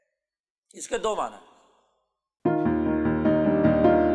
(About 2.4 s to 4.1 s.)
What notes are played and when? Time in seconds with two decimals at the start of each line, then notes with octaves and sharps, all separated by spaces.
2.45 D#3 F4
2.65 D#2
2.86 D#3
3.05 D#2
3.25 D#2 D#4
3.45 G3 D4
3.64 D#2 D#4
3.84 D#3 F4